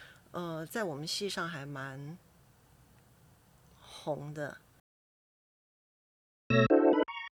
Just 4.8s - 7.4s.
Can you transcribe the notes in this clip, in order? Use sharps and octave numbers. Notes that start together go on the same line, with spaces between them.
B2 A3 C#5 E6 A#6
D4 E4 F#4 A4 C5
D4 D#4 A4 B4 B5
A#5 C#6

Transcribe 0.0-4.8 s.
呃，在我们系上还蛮红的，